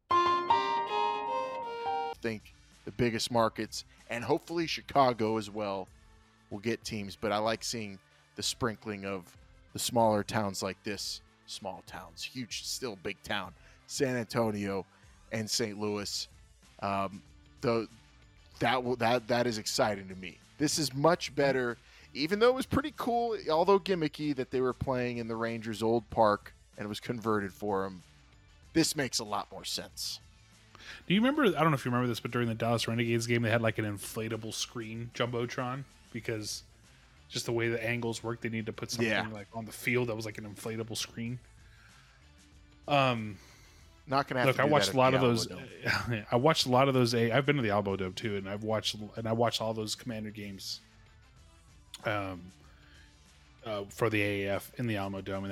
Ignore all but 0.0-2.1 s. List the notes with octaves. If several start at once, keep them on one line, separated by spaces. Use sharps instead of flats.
F4 C6
C6
G4 A#5
G#4
C5
A#4
G5